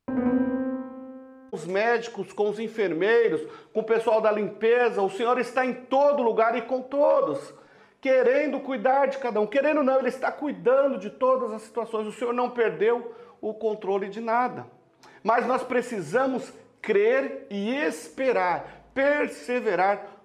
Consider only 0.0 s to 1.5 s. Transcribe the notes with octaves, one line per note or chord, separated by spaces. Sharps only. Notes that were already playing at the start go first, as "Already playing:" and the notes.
C4
B3
C4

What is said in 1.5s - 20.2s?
os médicos, com os enfermeiros, com o pessoal da limpeza. O Senhor está em todo lugar e com todos, querendo cuidar de cada um. Querendo não, Ele está cuidando de todas as situações. O Senhor não perdeu o controle de nada. Mas nós precisamos crer e esperar, perseverar